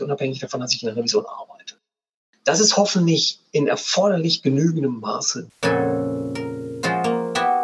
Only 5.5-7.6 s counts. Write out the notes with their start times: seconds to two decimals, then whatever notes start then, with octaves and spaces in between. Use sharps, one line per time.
5.63 F2 A#2 C#3 F#4 A4 G#5
6.35 A#4
6.83 F3 G#3 F4 F#4 C5
7.04 A#3
7.35 B3 E4 F#4 G4 E5 G5